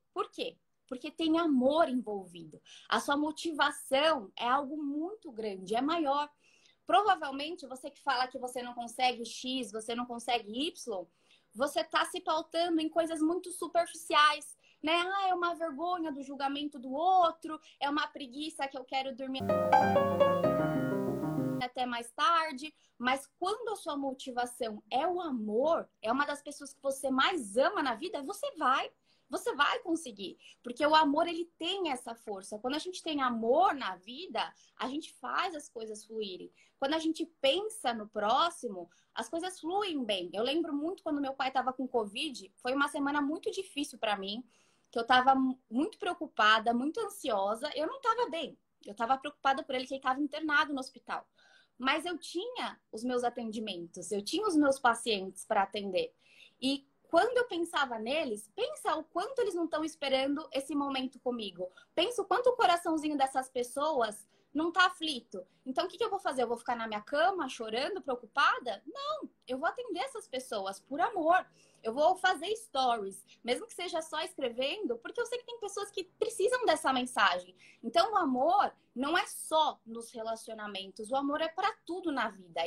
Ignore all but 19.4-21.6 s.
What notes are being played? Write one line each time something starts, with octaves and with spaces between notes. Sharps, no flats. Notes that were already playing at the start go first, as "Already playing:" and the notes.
Already playing: G2
F3 D#5
F3
G5
G2
G2 C#5
F3
C#5
F3
C#2 D#5
D#3
C3
G3
C#2
D#3
C3